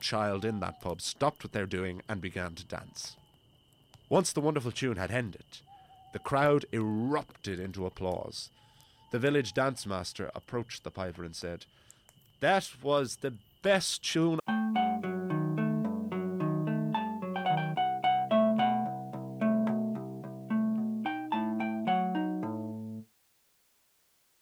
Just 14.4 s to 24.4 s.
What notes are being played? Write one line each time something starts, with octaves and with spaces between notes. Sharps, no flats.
A3 G5
G2 F#5
F#3
D#3
A3
G2
F#3
D#3
A3
G2 A5
F#3
G5
D#3 F#5
G5
C2 F#5
C2 F#5
A3 E5
B2 F#5
C2
C2
A3
B2
C2
C2
A3
B2
D#4 G5
A2 A5
A3 G5
F#3 F#5
D#4
A2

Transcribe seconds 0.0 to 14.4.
child in that pub stopped what they were doing and began to dance. Once the wonderful tune had ended, the crowd erupted into applause. The village dance master approached the piper and said, That was the best tune